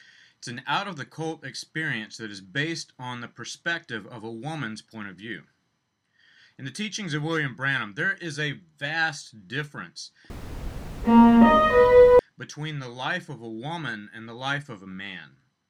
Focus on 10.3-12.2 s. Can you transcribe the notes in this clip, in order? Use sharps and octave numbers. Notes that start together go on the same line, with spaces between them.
A#3
D#5
B4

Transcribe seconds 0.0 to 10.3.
It's an out of the cult experience that is based on the perspective of a woman's point of view. In the teachings of William Branham, there is a vast difference